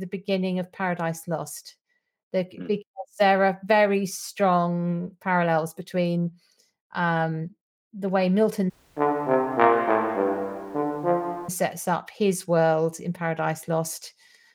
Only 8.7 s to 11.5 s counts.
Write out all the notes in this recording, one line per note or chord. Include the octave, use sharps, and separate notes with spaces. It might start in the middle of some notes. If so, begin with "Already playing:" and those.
D3
C3
A#2
A2
G2
D3
F3